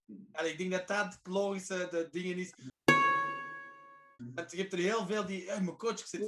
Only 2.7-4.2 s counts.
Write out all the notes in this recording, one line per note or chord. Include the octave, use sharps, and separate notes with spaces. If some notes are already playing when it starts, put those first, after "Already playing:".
C#5